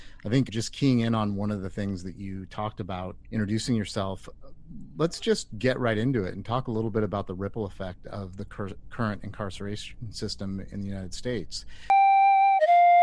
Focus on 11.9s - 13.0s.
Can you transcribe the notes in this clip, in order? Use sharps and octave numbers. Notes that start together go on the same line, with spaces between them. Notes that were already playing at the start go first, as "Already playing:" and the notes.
Already playing: G5
D#5
F5